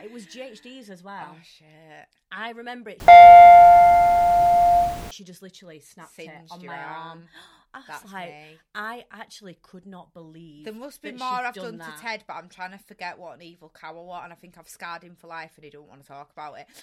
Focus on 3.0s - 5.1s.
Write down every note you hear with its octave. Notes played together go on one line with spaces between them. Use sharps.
F5 A5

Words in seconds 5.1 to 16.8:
She just literally snapped it on my arm. arm. I was That's like, me. I actually could not believe There must be more I've done, that. to Ted, but I'm trying to forget what an evil cow I was, and I think I've scarred him for life, and he don't want to talk about it.